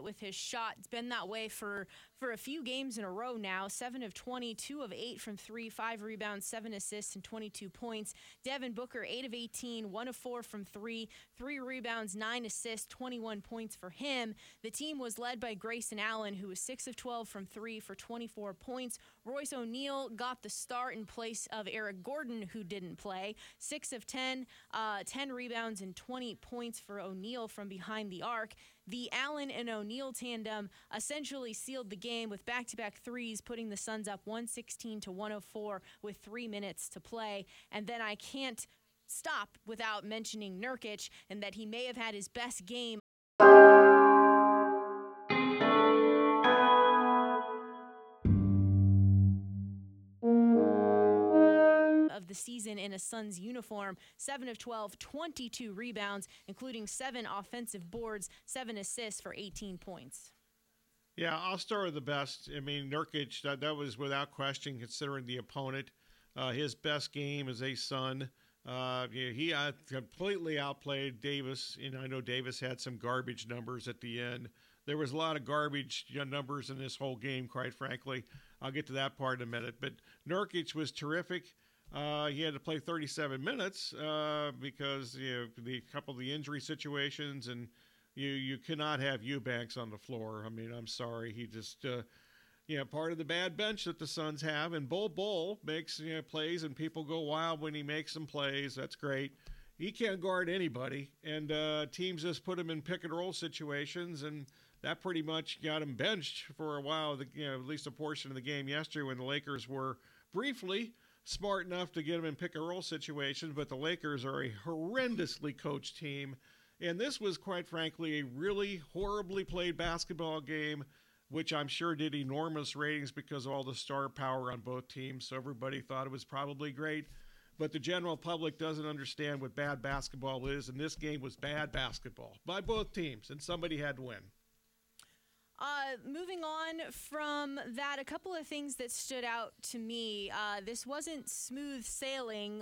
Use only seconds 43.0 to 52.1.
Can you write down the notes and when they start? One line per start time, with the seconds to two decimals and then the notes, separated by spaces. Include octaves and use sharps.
43.40 G#3 C#4 G4
45.30 C4 G#4
45.61 A3 D4 B4
46.44 B3 B4 G#5
48.25 G2
50.23 A#3
50.55 G#2
51.31 D#4